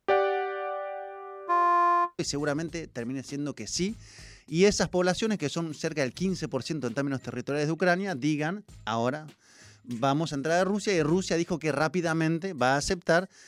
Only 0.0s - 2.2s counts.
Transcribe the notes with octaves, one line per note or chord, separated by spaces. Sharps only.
G4 D5 F#5
F4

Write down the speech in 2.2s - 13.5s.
y seguramente termine siendo que sí. Y esas poblaciones, que son cerca del 15% en términos territoriales de Ucrania, digan ahora vamos a entrar a Rusia y Rusia dijo que rápidamente va a aceptar